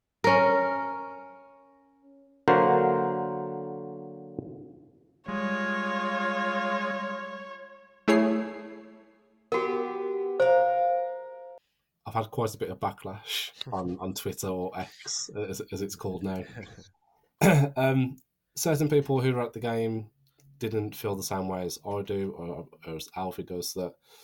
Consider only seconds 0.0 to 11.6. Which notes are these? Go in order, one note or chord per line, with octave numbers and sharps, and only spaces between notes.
C#4 A#4
D3 F#3 A#3 F#4 A#4 C5
G3 G#3 F4 C#5
A3 E4 G#4 C#5 C7
B3 F#4 G4 A#4
A#4 C5 F5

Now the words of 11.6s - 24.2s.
I've had quite a bit of backlash on, on Twitter or X, as, as it's called now. um, certain people who were at the game didn't feel the same way as I do, or, or as Alfie does, that